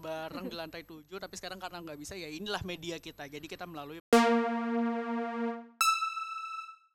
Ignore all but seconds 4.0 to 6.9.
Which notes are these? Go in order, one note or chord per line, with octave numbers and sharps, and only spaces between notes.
A#3
E6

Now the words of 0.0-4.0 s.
bareng di lantai 7 Tapi sekarang karena nggak bisa ya inilah media kita, jadi kita melalui